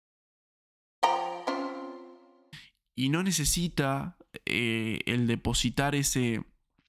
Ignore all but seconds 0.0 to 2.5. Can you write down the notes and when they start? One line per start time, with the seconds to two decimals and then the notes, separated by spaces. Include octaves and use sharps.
1.03 F3 G5 A#5
1.47 C4 C#4 F4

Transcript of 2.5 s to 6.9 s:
y no necesita eh, el depositar ese,